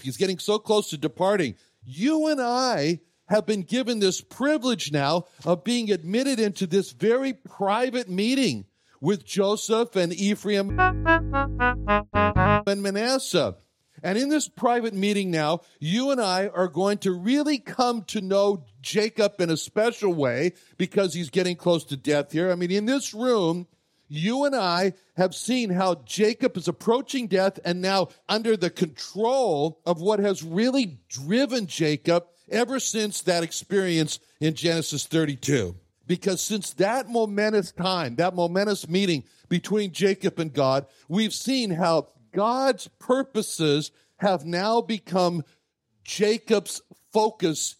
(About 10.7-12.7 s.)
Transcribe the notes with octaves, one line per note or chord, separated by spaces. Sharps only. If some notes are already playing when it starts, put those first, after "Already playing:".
Already playing: G#1 G#2
F#4
E4
C#4
B3
G#3
F#2 G#3
G#1 G#2 F#3
G#3